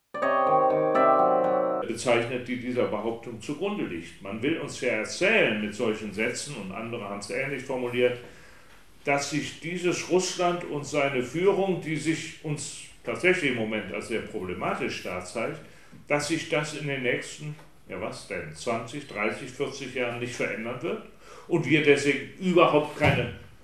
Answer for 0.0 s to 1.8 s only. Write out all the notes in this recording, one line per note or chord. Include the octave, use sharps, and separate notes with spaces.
D5
C3 C#5 D#5
D#3
D#3
C3 D5 E5
F#3
F#3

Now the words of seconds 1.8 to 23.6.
bezeichnet, die dieser Behauptung zugrunde liegt. Man will uns ja erzählen mit solchen Sätzen, und andere haben es ähnlich formuliert, dass sich dieses Russland und seine Führung, die sich uns tatsächlich im Moment als sehr problematisch darzeigt, dass sich das in den nächsten ja was denn, 20, 30, 40 Jahren nicht verändern wird und wir deswegen überhaupt keine